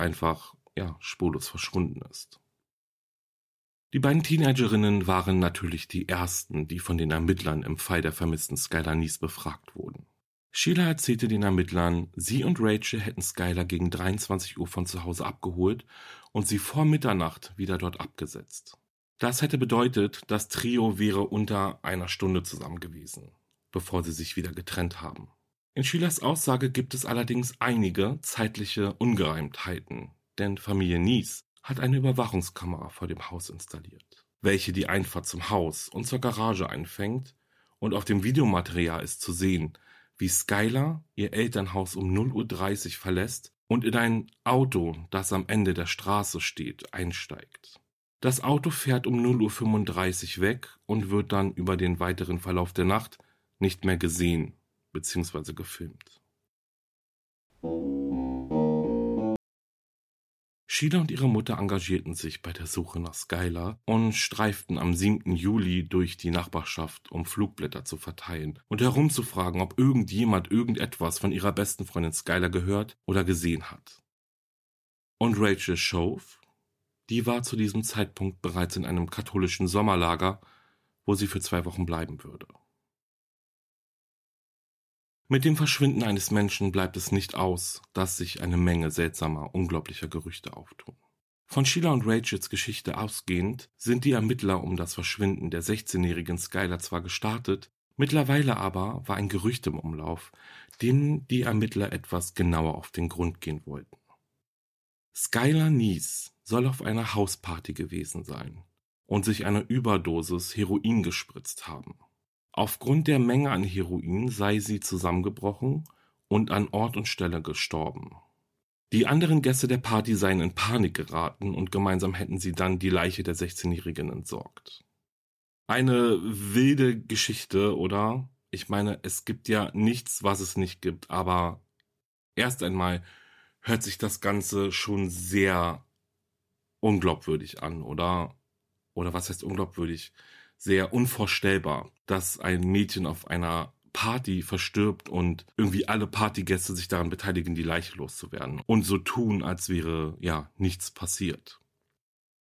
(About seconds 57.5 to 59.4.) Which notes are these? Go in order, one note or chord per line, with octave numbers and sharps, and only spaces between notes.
E2
C#2
C2
D#2
A#1
A2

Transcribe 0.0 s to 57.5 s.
einfach, ja, spurlos verschwunden ist? Die beiden Teenagerinnen waren natürlich die ersten, die von den Ermittlern im Fall der vermissten Skylar Nies befragt wurden. Sheila erzählte den Ermittlern, sie und Rachel hätten Skylar gegen 23 Uhr von zu Hause abgeholt und sie vor Mitternacht wieder dort abgesetzt. Das hätte bedeutet, das Trio wäre unter einer Stunde zusammen gewesen, bevor sie sich wieder getrennt haben. In Sheilas Aussage gibt es allerdings einige zeitliche Ungereimtheiten, denn Familie Nies hat eine Überwachungskamera vor dem Haus installiert, welche die Einfahrt zum Haus und zur Garage einfängt und auf dem Videomaterial ist zu sehen, wie Skylar ihr Elternhaus um 0.30 Uhr verlässt und in ein Auto, das am Ende der Straße steht, einsteigt. Das Auto fährt um 0.35 Uhr weg und wird dann über den weiteren Verlauf der Nacht nicht mehr gesehen bzw. gefilmt.